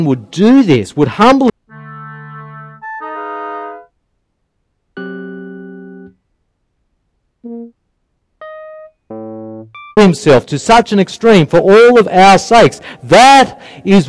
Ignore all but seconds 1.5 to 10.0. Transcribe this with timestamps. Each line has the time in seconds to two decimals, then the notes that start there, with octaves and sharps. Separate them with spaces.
1.70 D3 A3
2.82 A5
3.01 D#4 A4 D#5 A5
3.15 G#4 B4 F5
4.97 F#3 C4 G4 F#6
7.44 A#3
8.41 D#5
9.10 A2
9.75 D6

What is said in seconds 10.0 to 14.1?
himself to such an extreme for all of our sakes. That is